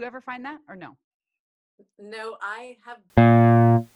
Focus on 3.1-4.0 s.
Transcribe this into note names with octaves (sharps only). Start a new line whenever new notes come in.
A#2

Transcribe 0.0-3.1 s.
ever find that or no? No, I have